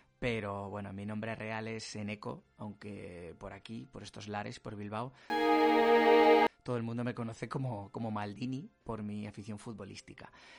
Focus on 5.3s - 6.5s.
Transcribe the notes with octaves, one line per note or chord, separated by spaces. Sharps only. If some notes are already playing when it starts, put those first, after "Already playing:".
Already playing: A#3 D#4 G#4 G#5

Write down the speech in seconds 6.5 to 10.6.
todo el mundo me conoce como, como Maldini por mi afición futbolística.